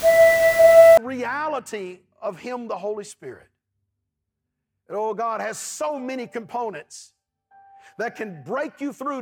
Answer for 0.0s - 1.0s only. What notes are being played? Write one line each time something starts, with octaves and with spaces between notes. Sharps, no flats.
E5
E5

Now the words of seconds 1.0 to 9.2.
reality of Him, the Holy Spirit. And oh, God has so many components that can break you through